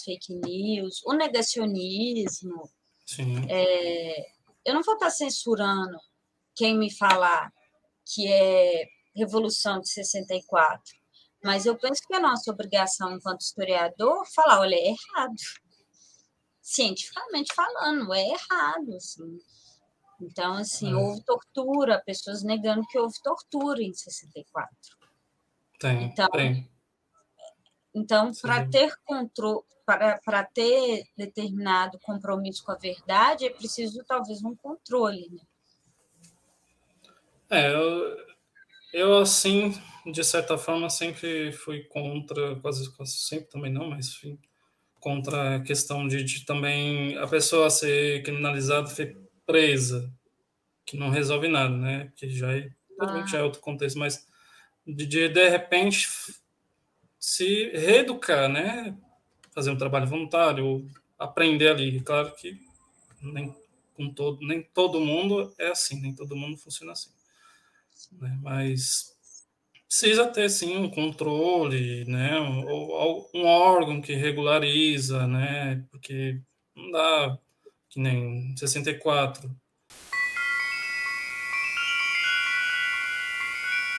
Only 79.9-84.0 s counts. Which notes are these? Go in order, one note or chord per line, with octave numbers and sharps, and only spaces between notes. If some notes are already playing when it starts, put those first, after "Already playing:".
C#6 B6
F6 C7
C#6 C#7
E7
F6 E7
D#7
C#6 C#7
D7
F6 C#7
C#6 D7
E7
F6 F7
F#7
C#6 C#7
C7
F#6
C#6 B6
F#6
C#6
F#6
C#6 C7
C#7
F#6
D7